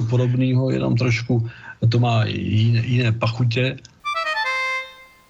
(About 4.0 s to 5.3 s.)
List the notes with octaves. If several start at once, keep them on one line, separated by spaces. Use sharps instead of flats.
D6
E5
D#5
A5
C5